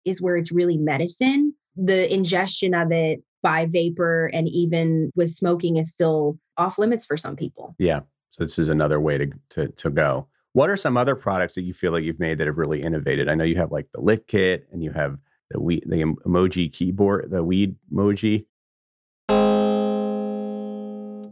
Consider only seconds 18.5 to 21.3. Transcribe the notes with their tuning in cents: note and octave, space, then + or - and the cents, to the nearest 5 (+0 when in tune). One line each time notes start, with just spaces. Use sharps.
G#3 +10 C4 +0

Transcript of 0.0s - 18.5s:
is where it's really medicine. The ingestion of it by vapor and even with smoking is still off limits for some people. Yeah. So this is another way to, to, to go. What are some other products that you feel like you've made that have really innovated? I know you have like the lit kit and you have the we the emoji keyboard, the weed emoji.